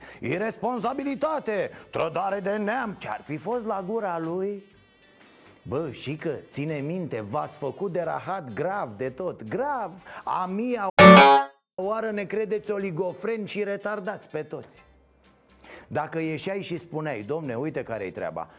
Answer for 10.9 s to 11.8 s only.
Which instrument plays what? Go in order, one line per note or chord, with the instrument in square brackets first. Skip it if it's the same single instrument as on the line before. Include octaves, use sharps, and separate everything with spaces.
[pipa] D3 D4 [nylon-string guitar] F#3 A3
[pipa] C#3 C#4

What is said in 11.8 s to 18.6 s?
oară ne credeți oligofreni și retardați pe toți dacă ieșeai și spuneai, domne, uite care-i treaba.